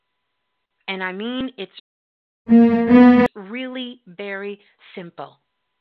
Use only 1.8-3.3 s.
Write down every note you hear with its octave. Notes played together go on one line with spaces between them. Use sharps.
A#3
B3